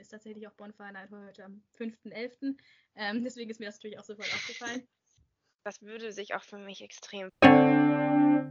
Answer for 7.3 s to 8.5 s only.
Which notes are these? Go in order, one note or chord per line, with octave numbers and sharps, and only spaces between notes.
D3 C4 D4 C#5 G#5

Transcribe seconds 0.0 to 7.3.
ist tatsächlich auch Bonfire Night heute am 5.11. Ähm, deswegen ist mir das natürlich auch sofort aufgefallen das würde sich auch für mich extrem